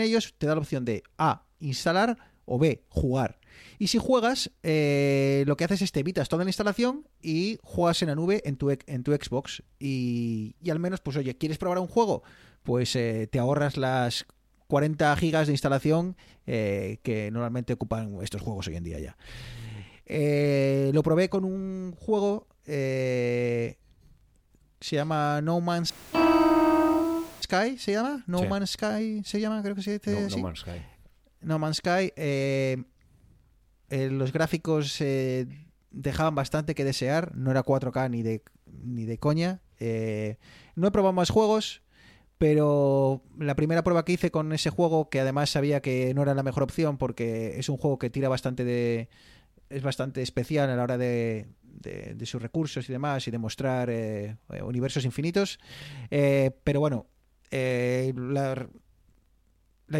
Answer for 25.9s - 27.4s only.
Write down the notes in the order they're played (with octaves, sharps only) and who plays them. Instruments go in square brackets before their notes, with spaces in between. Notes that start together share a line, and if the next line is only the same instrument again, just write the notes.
[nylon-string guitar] F2 [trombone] D#4 [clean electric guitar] E4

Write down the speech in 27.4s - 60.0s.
Sky, ¿se llama? No Sí. Man's Sky, ¿se llama? Creo que se dice No. Man's Sky. No Man's Sky. eh, eh, los gráficos eh, dejaban bastante que desear. No era 4K ni de, ni de coña. Eh, no he probado más juegos, pero la primera prueba que hice con ese juego, que además sabía que no era la mejor opción porque es un juego que tira bastante de... es bastante especial a la hora de, de- de sus recursos y demás y de mostrar eh, universos infinitos. Pero bueno, la, la